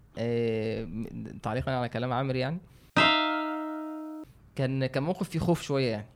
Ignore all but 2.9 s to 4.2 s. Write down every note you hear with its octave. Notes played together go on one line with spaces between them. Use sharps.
D#4 E5 F5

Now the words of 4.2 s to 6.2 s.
كان كان موقف فيه خوف شوية يعني.